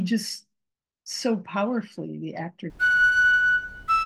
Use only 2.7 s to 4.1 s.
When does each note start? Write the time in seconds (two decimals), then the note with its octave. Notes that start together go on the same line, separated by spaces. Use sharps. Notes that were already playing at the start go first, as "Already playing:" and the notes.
2.80 F#6
3.88 E6